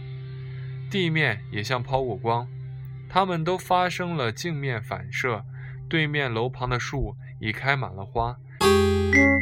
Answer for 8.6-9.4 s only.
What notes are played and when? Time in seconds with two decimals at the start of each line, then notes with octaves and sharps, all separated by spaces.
8.61 F2 G#3 G4 G#4 C#6
9.13 C#4 B6 C7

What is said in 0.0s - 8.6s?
地面也像抛过光，它们都发生了镜面反射。对面楼旁的树已开满了花，